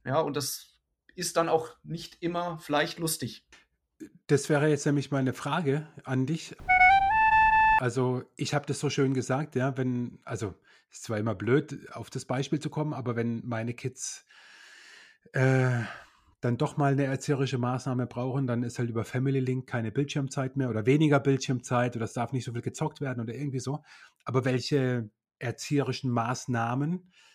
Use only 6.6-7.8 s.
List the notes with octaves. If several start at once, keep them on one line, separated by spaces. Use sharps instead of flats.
F#5
F#5
G5
G5
A5
A5
A5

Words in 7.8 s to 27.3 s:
Also ich habe das so schön gesagt, ja, wenn, also ist zwar immer blöd, auf das Beispiel zu kommen, aber wenn meine Kids äh, dann doch mal eine erzieherische Maßnahme brauchen, dann ist halt über Family Link keine Bildschirmzeit mehr oder weniger Bildschirmzeit oder es darf nicht so viel gezockt werden oder irgendwie so. Aber welche erzieherischen Maßnahmen